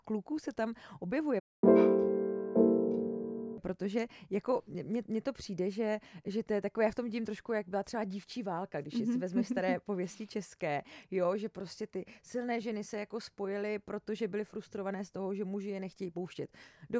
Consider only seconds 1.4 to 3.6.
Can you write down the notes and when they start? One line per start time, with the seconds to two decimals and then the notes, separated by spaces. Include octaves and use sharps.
1.63 G3 A#3 E4 A4 C5
2.55 G3 A#3 E4 A4 C5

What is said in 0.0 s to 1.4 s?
kluků se tam objevuje,